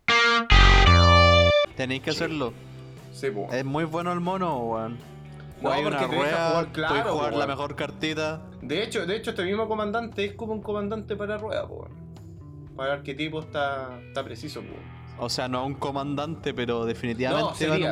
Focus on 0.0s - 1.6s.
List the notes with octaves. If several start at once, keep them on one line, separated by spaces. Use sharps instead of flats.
A#3
F#1 G4 G#4
F2 D5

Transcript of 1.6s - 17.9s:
Tenéis que hacerlo. Sí, po. Es muy bueno el mono, weón. No, Hay porque una te deja rueda, jugar claro, puedes jugar po, la mejor cartita. De hecho, de hecho, este mismo comandante es como un comandante para rueda, po. Para el arquetipo está, está preciso, po. O sea, no un comandante, pero definitivamente No, va sería.